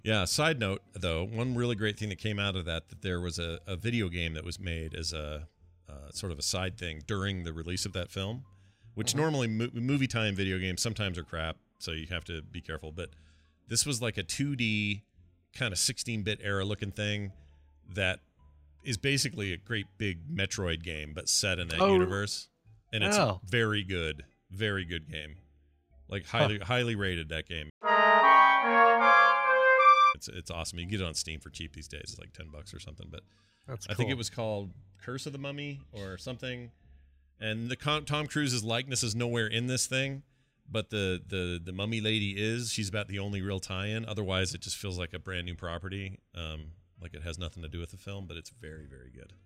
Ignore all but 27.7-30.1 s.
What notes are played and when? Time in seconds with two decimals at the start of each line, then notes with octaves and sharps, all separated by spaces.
27.84 G#3 A3 G#4 A#4 D#5 A#5
28.22 C#4 G5 B5 C#6
28.64 A#3 C#5
29.00 C5 C#5 F5 G#5 C6 D6
29.45 C5
29.79 D6